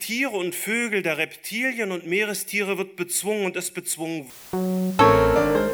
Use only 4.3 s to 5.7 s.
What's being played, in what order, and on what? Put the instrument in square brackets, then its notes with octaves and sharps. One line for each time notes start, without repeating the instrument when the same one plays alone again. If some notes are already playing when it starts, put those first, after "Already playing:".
[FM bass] F#3
[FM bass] A1 [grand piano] A3 C4 C#4 [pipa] A4 C#5 [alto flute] A#4
[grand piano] G#1 D4 D5
[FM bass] G#3 [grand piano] C5